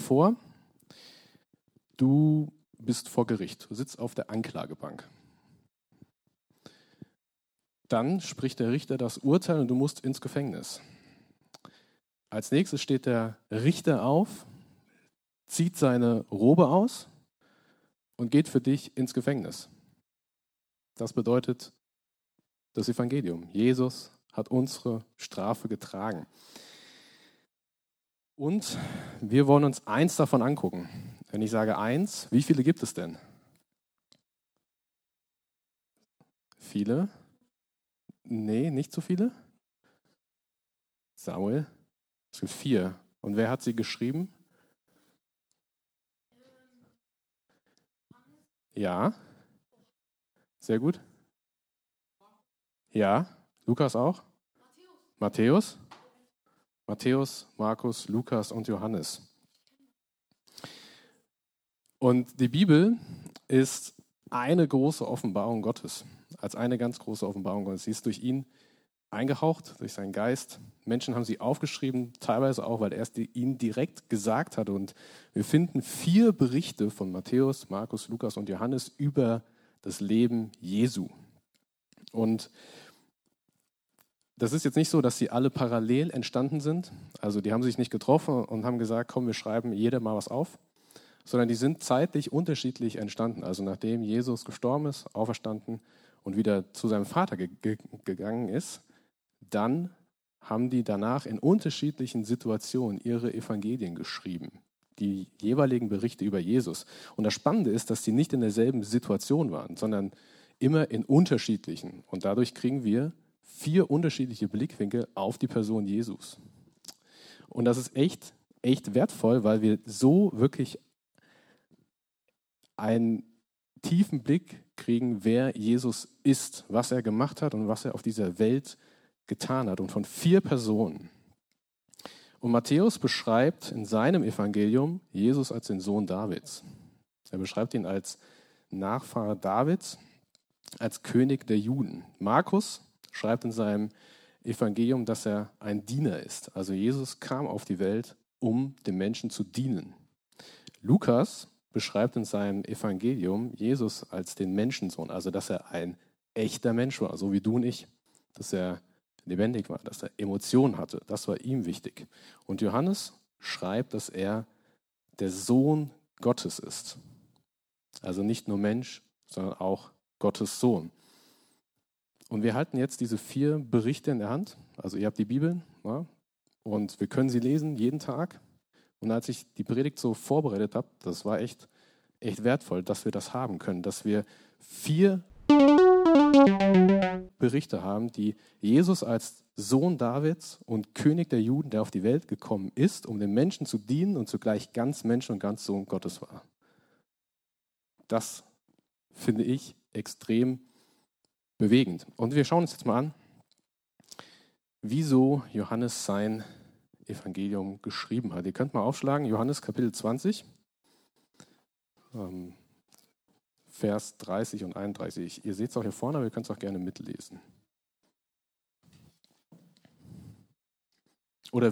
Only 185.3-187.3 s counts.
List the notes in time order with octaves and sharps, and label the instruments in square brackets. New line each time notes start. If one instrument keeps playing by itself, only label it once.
[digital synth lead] D4
C#4
D4
F#4
E4
C#4
D4
C#4
G3
G3
F#3
G3
F#3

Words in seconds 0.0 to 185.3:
vor, du bist vor Gericht, du sitzt auf der Anklagebank. Dann spricht der Richter das Urteil und du musst ins Gefängnis. Als nächstes steht der Richter auf, zieht seine Robe aus und geht für dich ins Gefängnis. Das bedeutet das Evangelium. Jesus hat unsere Strafe getragen. Und wir wollen uns eins davon angucken. Wenn ich sage eins, wie viele gibt es denn? Viele? Nee, nicht so viele? Samuel? Es gibt vier. Und wer hat sie geschrieben? Ja. Sehr gut. Ja. Lukas auch? Matthäus. Matthäus, Markus, Lukas und Johannes. Und die Bibel ist eine große Offenbarung Gottes. Als eine ganz große Offenbarung Gottes. Sie ist durch ihn eingehaucht durch seinen Geist. Menschen haben sie aufgeschrieben, teilweise auch, weil er es ihnen direkt gesagt hat. Und wir finden vier Berichte von Matthäus, Markus, Lukas und Johannes über das Leben Jesu. Und das ist jetzt nicht so, dass sie alle parallel entstanden sind. Also die haben sich nicht getroffen und haben gesagt, komm, wir schreiben jeder mal was auf, sondern die sind zeitlich unterschiedlich entstanden. Also nachdem Jesus gestorben ist, auferstanden und wieder zu seinem Vater ge gegangen ist, dann haben die danach in unterschiedlichen Situationen ihre Evangelien geschrieben, die jeweiligen Berichte über Jesus. Und das Spannende ist, dass sie nicht in derselben Situation waren, sondern immer in unterschiedlichen. Und dadurch kriegen wir vier unterschiedliche Blickwinkel auf die Person Jesus. Und das ist echt, echt wertvoll, weil wir so wirklich einen tiefen Blick kriegen, wer Jesus ist, was er gemacht hat und was er auf dieser Welt getan hat und von vier Personen. Und Matthäus beschreibt in seinem Evangelium Jesus als den Sohn Davids. Er beschreibt ihn als Nachfahre Davids, als König der Juden. Markus schreibt in seinem Evangelium, dass er ein Diener ist. Also Jesus kam auf die Welt, um den Menschen zu dienen. Lukas beschreibt in seinem Evangelium Jesus als den Menschensohn, also dass er ein echter Mensch war, so wie du und ich, dass er lebendig war, dass er Emotionen hatte. Das war ihm wichtig. Und Johannes schreibt, dass er der Sohn Gottes ist. Also nicht nur Mensch, sondern auch Gottes Sohn. Und wir halten jetzt diese vier Berichte in der Hand. Also ihr habt die Bibel ja, und wir können sie lesen jeden Tag. Und als ich die Predigt so vorbereitet habe, das war echt, echt wertvoll, dass wir das haben können, dass wir vier